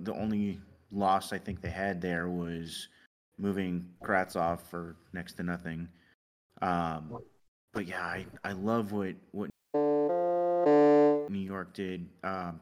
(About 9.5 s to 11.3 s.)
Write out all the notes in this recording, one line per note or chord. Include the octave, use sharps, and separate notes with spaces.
D3
F3
D3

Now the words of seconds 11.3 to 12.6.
New York did. Um,